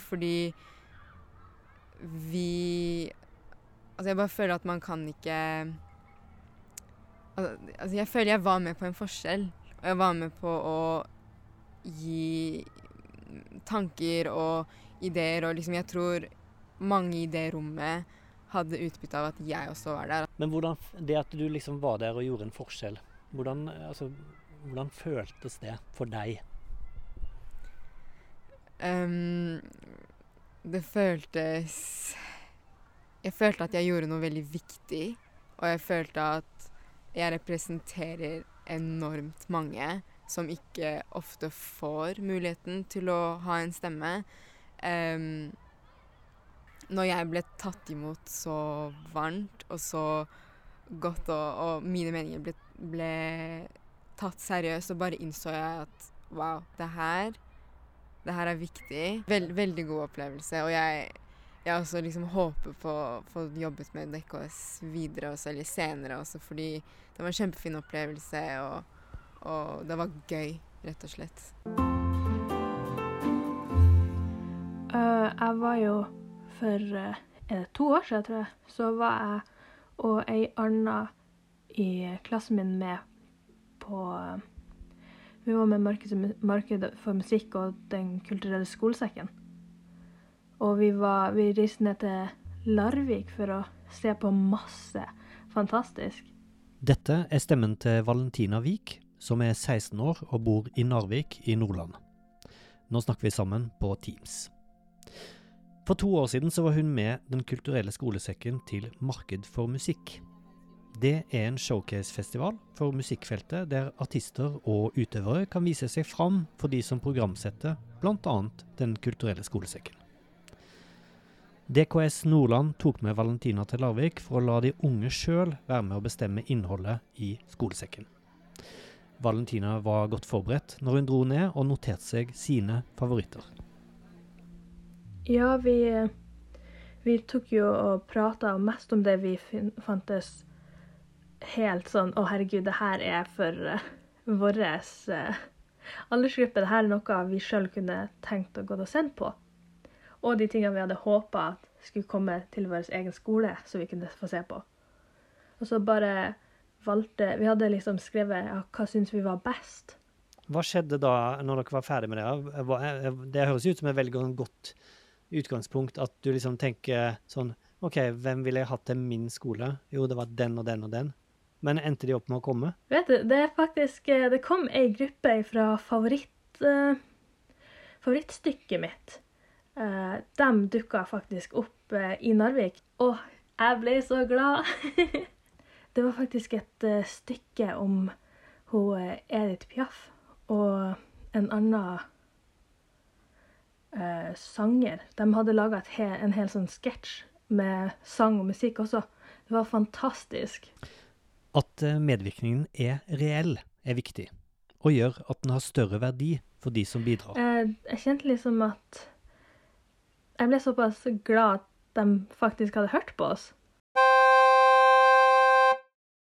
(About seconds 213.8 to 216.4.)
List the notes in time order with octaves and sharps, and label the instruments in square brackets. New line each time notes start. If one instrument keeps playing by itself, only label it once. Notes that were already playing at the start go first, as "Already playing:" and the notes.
[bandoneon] C5 G5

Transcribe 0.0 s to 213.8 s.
fordi vi Altså, jeg bare føler at man kan ikke Altså, jeg føler jeg var med på en forskjell. Og jeg var med på å gi tanker og ideer, og liksom jeg tror mange i det rommet hadde utbytte av at jeg også var der. Men hvordan, det at du liksom var der og gjorde en forskjell, hvordan, altså, hvordan føltes det for deg? Um, det føltes Jeg følte at jeg gjorde noe veldig viktig, og jeg følte at jeg representerer enormt mange som ikke ofte får muligheten til å ha en stemme. Um, når jeg ble tatt imot så varmt og så godt, og, og mine meninger ble, ble, tatt seriøst, så bare innså jeg at wow, det her, det her er viktig. Veld, veldig god opplevelse. Og jeg jeg også liksom håper på å få jobbet med DKS videre også, eller senere også, fordi det var en kjempefin opplevelse, og, og det var gøy, rett og slett. Uh, jeg var jo for uh, to år siden, tror jeg, så var jeg og ei anna i klassen min med på uh, Vi var med Markedet for musikk og Den kulturelle skolesekken. Og vi, var, vi reiste ned til Larvik for å se på masse fantastisk. Dette er stemmen til Valentina Vik, som er 16 år og bor i Narvik i Nordland. Nå snakker vi sammen på Teams. For to år siden så var hun med Den kulturelle skolesekken til Marked for musikk. Det er en showcase-festival for musikkfeltet der artister og utøvere kan vise seg fram for de som programsetter bl.a. Den kulturelle skolesekken. DKS Nordland tok med Valentina til Larvik for å la de unge sjøl være med å bestemme innholdet i skolesekken. Valentina var godt forberedt når hun dro ned og noterte seg sine favoritter. Ja, vi, vi tok jo og prata mest om det vi fantes helt sånn Å, herregud, det her er for uh, vår uh, aldersgruppe. Det her er noe vi sjøl kunne tenkt å gå og sendt på. Og de tingene vi hadde håpa skulle komme til vår egen skole, så vi kunne få se på. Og så bare valgte Vi hadde liksom skrevet ja, hva syns vi var best. Hva skjedde da, når dere var ferdig med det? Det høres ut som et veldig godt utgangspunkt at du liksom tenker sånn OK, hvem ville jeg hatt til min skole? Jo, det var den og den og den. Men endte de opp med å komme? Vet du, det er faktisk eh, Det kom ei gruppe fra favoritt, uh, favorittstykket mitt. Uh, de dukka faktisk opp uh, i Narvik. Og jeg ble så glad! det var faktisk et stykke om hun Edith Piaf og en annen uh, sanger. De hadde laga he en hel sånn sketsj med sang og musikk også. Det var fantastisk. At uh, medvirkningen er reell, er viktig, og gjør at den har større verdi for de som bidrar. Eh, jeg kjente liksom at Jeg ble såpass glad at de faktisk hadde hørt på oss,